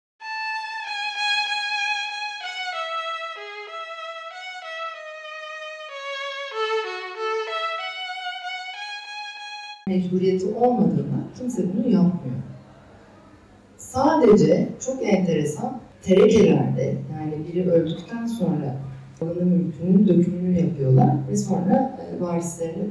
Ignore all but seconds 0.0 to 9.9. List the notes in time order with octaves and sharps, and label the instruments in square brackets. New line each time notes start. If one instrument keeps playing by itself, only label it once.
[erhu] A5
G#5
G#5
G#5
G#5
F#5
E5
G#4
E5
F#5
E5
D#5
C#5
A4
F#4
A4
E5
F#5
F#5
G#5
G#5
G#5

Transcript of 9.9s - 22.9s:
mecburiyeti olmadığında kimse bunu yapmıyor. Sadece çok enteresan terekelerde yani biri öldükten sonra malını mülkünün dökümünü yapıyorlar ve sonra e, varislerine